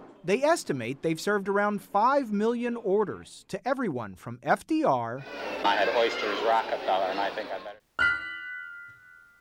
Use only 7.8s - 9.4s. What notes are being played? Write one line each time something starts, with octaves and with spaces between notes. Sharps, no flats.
F6 F#6 B6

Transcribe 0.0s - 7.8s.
They estimate they've served around 5 million orders to everyone from FDR I had oysters Rockefeller, and I think I better.